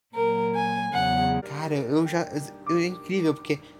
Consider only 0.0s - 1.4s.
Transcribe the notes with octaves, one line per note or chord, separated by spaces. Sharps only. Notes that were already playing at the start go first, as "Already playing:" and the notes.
A#2 F#3 A#4
G#5
E2 C#3 F#3 F#5